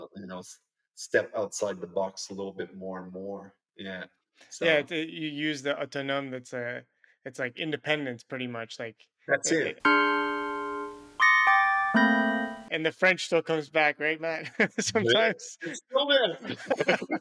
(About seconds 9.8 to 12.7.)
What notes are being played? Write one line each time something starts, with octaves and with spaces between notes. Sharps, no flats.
D4 G#4 C6 F6 G6 C#7
C6 D6 D#6 A6 A#6 C#7
G5 D6 A6
A3 A#3 C4 B5 G6 A#6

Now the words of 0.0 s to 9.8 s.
you know step outside the box a little bit more and more yeah so. yeah you use the autonom that's a it's like independence pretty much like that's it.